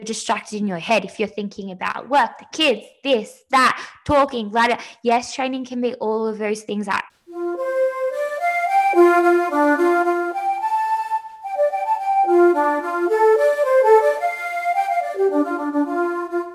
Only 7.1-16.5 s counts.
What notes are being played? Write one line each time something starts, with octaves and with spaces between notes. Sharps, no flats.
F4
C5
D5
F5
G5
F4
F4
D4
F4
F4
G5
A5
G5
D5
G5
A5
G5
F4
D4
F4
A4
D5
C5
A4
D5
F5
G5
F5
D5
G4
D4
F4
D4
D4
F4
F4